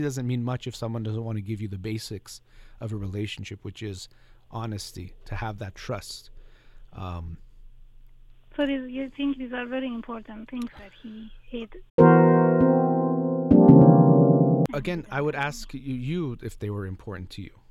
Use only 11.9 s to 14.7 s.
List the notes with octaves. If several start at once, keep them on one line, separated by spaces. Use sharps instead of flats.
E3 B3 F#4 A#4 C5
C4
F3 G3 A#3 C4 D4
C#3 E3 A#3 C4 C#4
D#3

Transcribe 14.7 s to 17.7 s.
again, I would ask you, you if they were important to you.